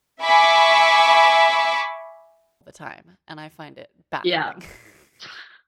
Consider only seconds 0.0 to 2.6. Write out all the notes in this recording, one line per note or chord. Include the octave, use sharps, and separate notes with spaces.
E5 G#5 B5 C#6 D6 E6